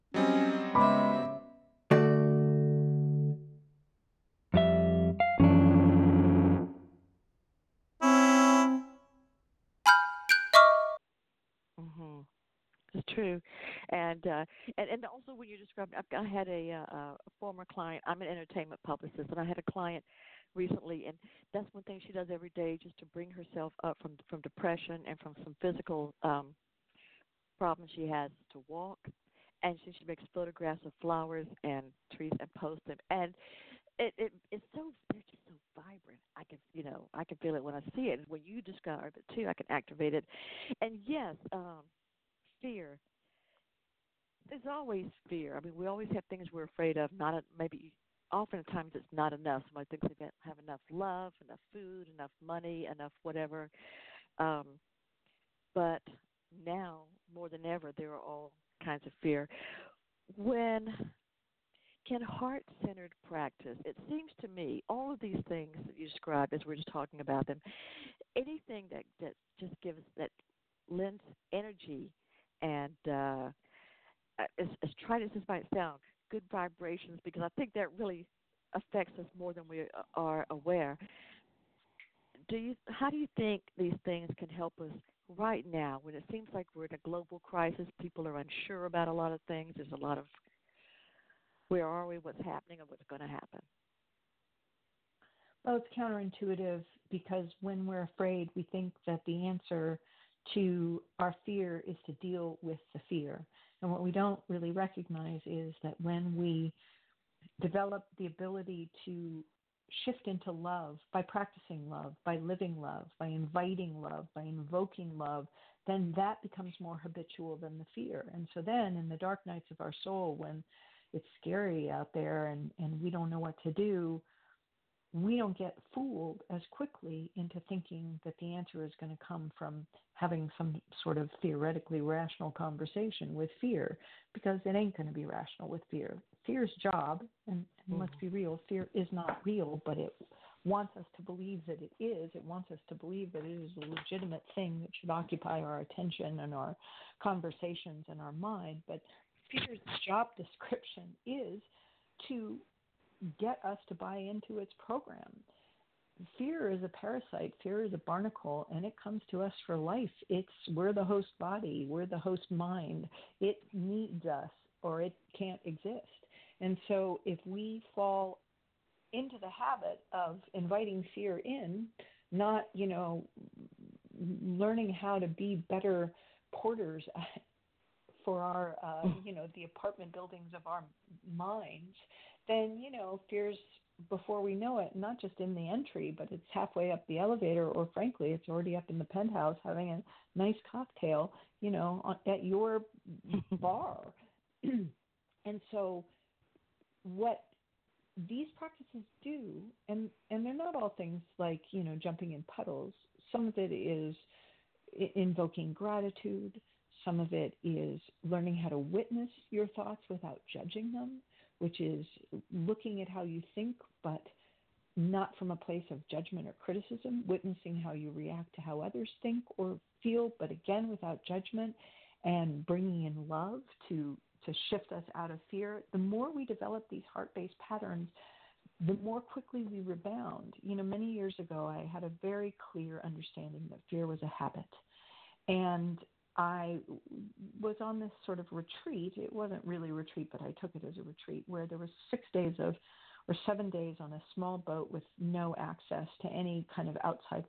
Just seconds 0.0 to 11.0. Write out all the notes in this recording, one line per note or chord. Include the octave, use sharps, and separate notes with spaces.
F#3 G3 C4 C#4 D#5
C#3 G#3 B3 E5 B5 D6
D3 A3 F#4 D5
F2 G3 E5
F5
F#2 E3 F3 C#4 D4
C4 C#4 E4
G#5 B5 F6 G6
F#6 G6 D7
D#5 E5 C#6 D6 F6